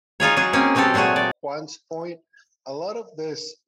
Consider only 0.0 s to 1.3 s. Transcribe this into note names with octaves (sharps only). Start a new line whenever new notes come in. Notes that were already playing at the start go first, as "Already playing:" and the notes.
D#4 F4 G#4 C#5
F#3 D#4 G#4
A#3 C4 C#4
B2 F#3 C4 G4 A4
A#2 F#3 A3 F#4 G#4
D5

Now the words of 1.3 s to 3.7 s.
Juan's point, a lot of this